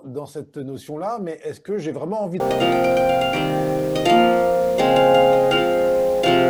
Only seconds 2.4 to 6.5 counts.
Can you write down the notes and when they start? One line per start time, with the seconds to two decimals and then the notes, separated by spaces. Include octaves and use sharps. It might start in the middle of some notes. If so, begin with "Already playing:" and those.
Already playing: C3 G3 A#3
2.51 D#5
2.60 F3 C4 F5
2.72 G5
2.84 G5
2.97 G5
3.09 F5
3.21 F5
3.33 D#3 G3 C4 G5
3.95 D#5
4.05 F3 A#3 F5
4.78 C#3 G#3 C4 F5
4.96 F5
5.14 F5
5.33 D#5
5.51 F3 G#3 C4 F5
6.23 C3 F3 C4 F5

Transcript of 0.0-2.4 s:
dans cette notion-là, mais est-ce que j'ai vraiment envie